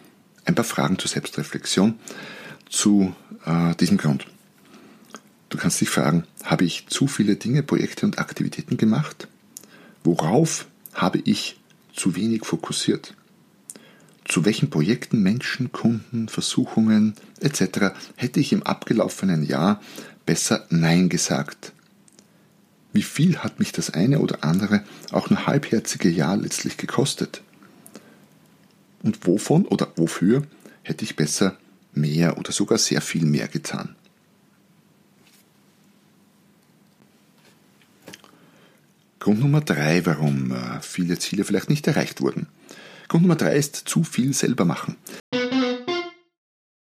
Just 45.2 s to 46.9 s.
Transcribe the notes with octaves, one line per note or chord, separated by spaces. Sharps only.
B3
C4
B3
F4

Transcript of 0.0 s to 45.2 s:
Ein paar Fragen zur Selbstreflexion zu äh, diesem Grund. Du kannst dich fragen, habe ich zu viele Dinge, Projekte und Aktivitäten gemacht? Worauf habe ich zu wenig fokussiert? Zu welchen Projekten, Menschen, Kunden, Versuchungen etc. hätte ich im abgelaufenen Jahr besser Nein gesagt? Wie viel hat mich das eine oder andere auch nur halbherzige Jahr letztlich gekostet? Und wovon oder wofür hätte ich besser mehr oder sogar sehr viel mehr getan? Grund Nummer drei, warum äh, viele Ziele vielleicht nicht erreicht wurden. Grund Nummer drei ist zu viel selber machen.